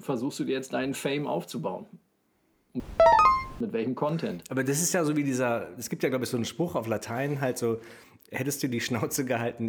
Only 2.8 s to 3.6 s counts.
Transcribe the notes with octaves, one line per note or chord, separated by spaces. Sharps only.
E5
A#5
A5
D#6
C6